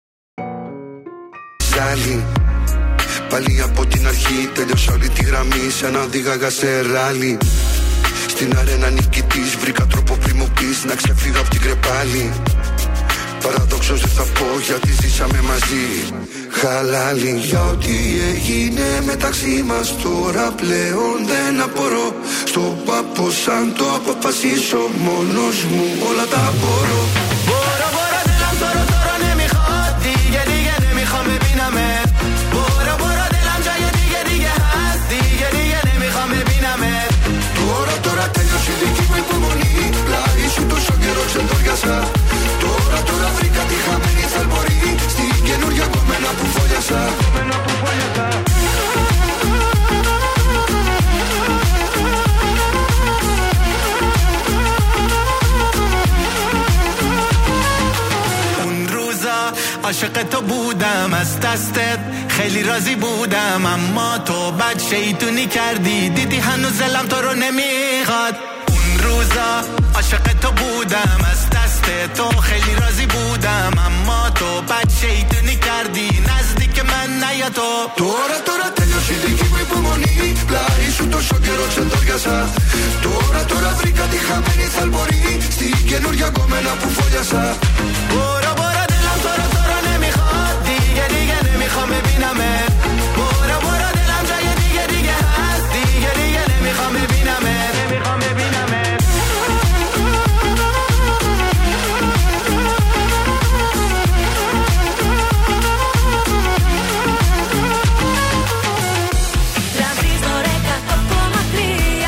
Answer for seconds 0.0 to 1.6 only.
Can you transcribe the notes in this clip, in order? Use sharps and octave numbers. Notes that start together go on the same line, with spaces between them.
F2 A#2 B4 F#5 C#7
C#3
F4
D6 A#6 D#7